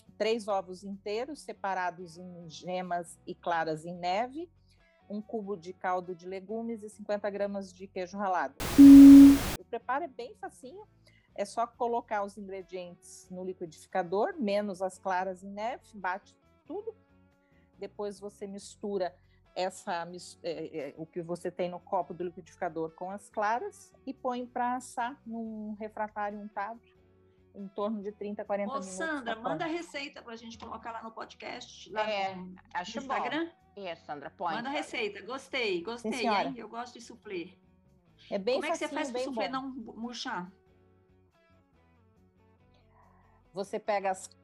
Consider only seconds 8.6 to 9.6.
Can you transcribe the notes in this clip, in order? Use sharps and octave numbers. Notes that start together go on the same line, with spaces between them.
C#4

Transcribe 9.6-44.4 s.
O preparo é bem facinho, é só colocar os ingredientes no liquidificador, menos as claras em neve, bate tudo. Depois você mistura essa é, é, o que você tem no copo do liquidificador com as claras e põe para assar num refratário untado em torno de 30, 40 Ô, minutos. Sandra, tá manda a receita para a gente colocar lá no podcast, lá É, no Acho bom. Instagram. Isso, Sandra, põe. Manda a receita. Gostei, gostei, hein? Eu gosto de soufflé. É bem Como é que você facinho, faz para o soufflé bom. não murchar? Você pega as